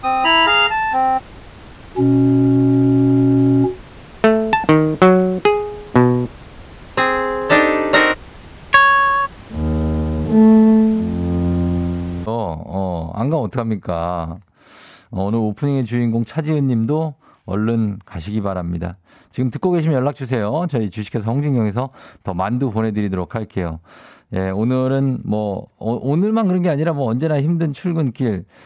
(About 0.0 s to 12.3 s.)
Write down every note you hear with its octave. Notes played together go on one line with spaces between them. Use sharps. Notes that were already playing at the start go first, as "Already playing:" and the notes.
C4 D#6
E4 A#5 B5
G#4 F5 A#5
A5
C4
B2 C#4
A3
A5
D#3
F#3
G#4
B2
C4 G#4
D4 D#4 G4 A4
C4 D4 D#4 F#4 A#4 F#5
C#5
D#2
A3
F2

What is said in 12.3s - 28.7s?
어, 안 가면 어떡합니까? 오늘 오프닝의 주인공 차지은 님도 얼른 가시기 바랍니다. 지금 듣고 계시면 연락 주세요. 저희 주식회사 홍진경에서 더 만두 보내드리도록 할게요. 예, 오늘은 뭐, 오, 늘만 그런 게 아니라 뭐 언제나 힘든 출근길.